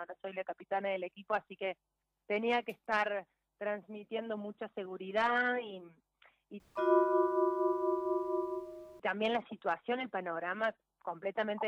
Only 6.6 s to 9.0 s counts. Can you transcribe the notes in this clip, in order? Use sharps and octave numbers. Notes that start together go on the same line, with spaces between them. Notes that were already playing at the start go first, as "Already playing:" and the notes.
F4 F#4 D#5 B5 D6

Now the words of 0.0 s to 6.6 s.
ahora soy la capitana del equipo, así que tenía que estar transmitiendo mucha seguridad y